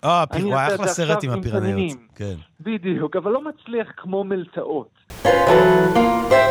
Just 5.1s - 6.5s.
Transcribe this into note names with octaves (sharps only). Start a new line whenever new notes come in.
C#4 F4 A4 B4 C5
E3 F#3 A4 B4
A#3 F4
G4 C5 E5 G5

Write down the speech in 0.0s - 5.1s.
אה, הוא היה אחלה סרט עם הפירניות. כן. בדיוק, אבל לא מצליח כמו מלטעות.